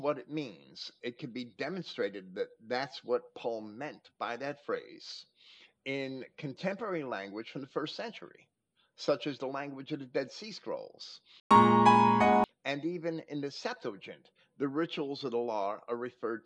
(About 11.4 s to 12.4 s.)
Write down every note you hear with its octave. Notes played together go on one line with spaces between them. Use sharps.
A#2 G#3 A#5 C#6
G#5 B5
A#2 G#3 D#5 F#5